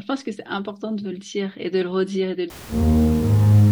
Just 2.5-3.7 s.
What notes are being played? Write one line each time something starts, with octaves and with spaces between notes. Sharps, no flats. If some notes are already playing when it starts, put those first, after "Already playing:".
D#2
G#2